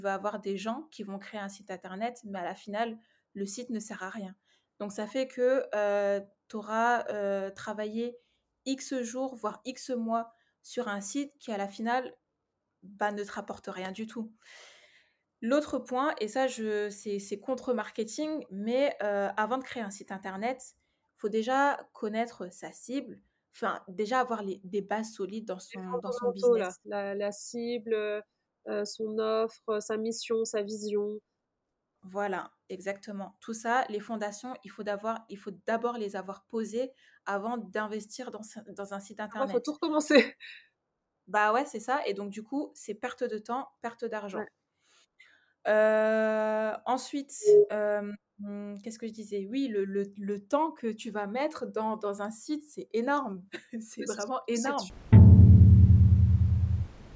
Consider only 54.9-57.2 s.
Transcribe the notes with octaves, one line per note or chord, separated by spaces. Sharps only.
E1 F#2 A2